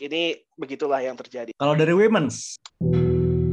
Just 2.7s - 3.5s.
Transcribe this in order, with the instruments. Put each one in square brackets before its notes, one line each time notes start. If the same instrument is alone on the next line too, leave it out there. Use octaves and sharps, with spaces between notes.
[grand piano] E2 B2 F#3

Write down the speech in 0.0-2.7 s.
ini begitulah yang terjadi. Kalau dari women's?